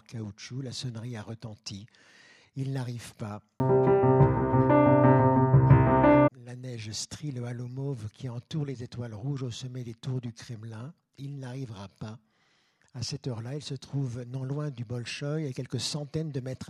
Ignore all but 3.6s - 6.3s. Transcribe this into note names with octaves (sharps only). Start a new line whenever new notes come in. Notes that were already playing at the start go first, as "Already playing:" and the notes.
Already playing: C3
G3
G3
C3
C2
C3
C3
D4
C3
C3
C3
C3
C2
C2
C3
D4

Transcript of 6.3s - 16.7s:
La neige strie le halo mauve qui entoure les étoiles rouges au sommet des tours du Kremlin. Il n'arrivera pas. À cette heure-là, il se trouve non loin du Bolchoï, à quelques centaines de mètres